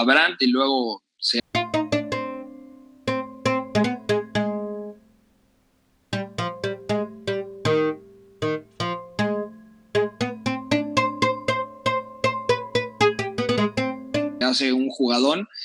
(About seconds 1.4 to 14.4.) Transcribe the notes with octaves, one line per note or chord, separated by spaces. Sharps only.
F4
D#4
D4
C4
C4
C4
G#3
B3
G#3
G#3
G3
F3
G3
G#3
G3
D#3
D#3
F3
G#3
G#3
B3
C4
D4
C5
C5
C5
C5
C5
B4
B4
G#4
G4
B3
B3
G#3
C4
D4